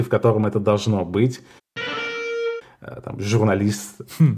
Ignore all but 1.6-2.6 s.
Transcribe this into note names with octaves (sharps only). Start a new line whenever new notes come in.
A#4
B4
D4
A4
A#4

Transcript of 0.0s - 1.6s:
в котором это должно быть,